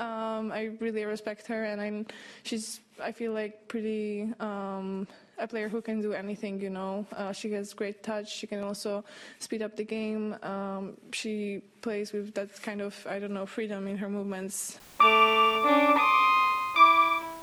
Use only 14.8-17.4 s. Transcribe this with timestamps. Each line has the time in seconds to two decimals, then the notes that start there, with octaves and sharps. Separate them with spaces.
15.00 A3 D6 F7
15.64 C#4 D4
15.98 C6 D#6
16.76 E4 D6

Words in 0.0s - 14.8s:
Um, I really respect her, and I'm, she's, I feel like, pretty um, a player who can do anything, you know. Uh, she has great touch. She can also speed up the game. Um, she plays with that kind of, I don't know, freedom in her movements.